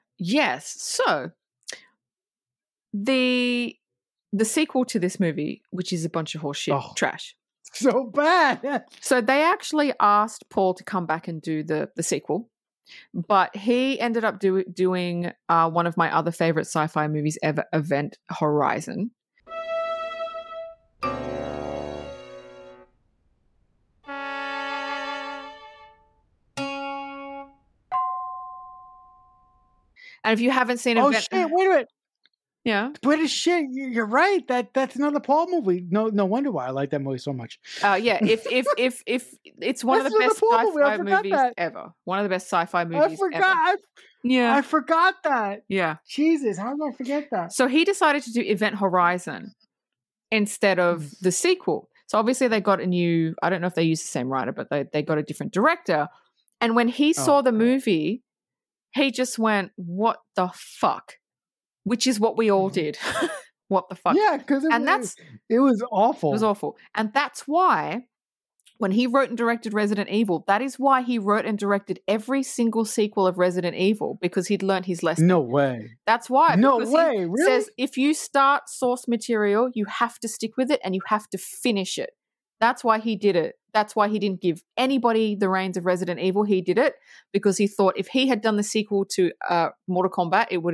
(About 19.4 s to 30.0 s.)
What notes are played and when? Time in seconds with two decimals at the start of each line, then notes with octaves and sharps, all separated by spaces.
19.50 E5
21.03 D2 B2 C4 C#5 D6 E7
24.09 C#4 A4 D5
26.57 C#4
27.92 F#5 C6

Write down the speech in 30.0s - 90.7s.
And if you haven't seen it, oh Event, shit! Wait a minute. Yeah, a shit! you- You're right. That that's another Paul movie. No, no wonder why I like that movie so much. uh, yeah. If if if if it's one of the best Paul sci-fi forgot movies that. ever. One of the best sci-fi movies I forgot. I, Yeah, I forgot that. yeah. Jesus, how did I forget that? So he decided to do Event Horizon instead of Mm. the sequel. So obviously they got a new. I don't know if they used the same writer, but they they got a different director. And when he saw Oh, the movie, he just went, "What the fuck?" Which is what we all Mhm. did. what the fuck? Yeah, because And that's it was awful. It was awful. And that's why when he wrote and directed Resident Evil, that is why he wrote and directed every single sequel of Resident Evil because he'd learned his lesson. no way. That's why. No way. Really? Says if you start source material, you have to stick with it and you have to finish it. That's why he did it. That's why he didn't give anybody the reins of Resident Evil. He did it because he thought if he had done the sequel to uh, Mortal Kombat, it would